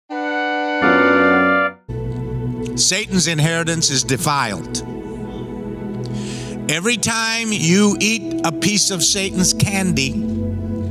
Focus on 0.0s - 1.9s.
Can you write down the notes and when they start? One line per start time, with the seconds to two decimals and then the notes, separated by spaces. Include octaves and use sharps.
0.11 D4 B4 F#5
0.82 F#2 F#3 B3 F4 D5 F5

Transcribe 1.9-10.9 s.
Satan's inheritance is defiled. Every time you eat a piece of Satan's candy,